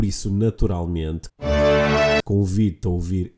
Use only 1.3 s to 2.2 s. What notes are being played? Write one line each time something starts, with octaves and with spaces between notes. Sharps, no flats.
D2 D3 A3 D5
E5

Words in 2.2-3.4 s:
convido-te a ouvir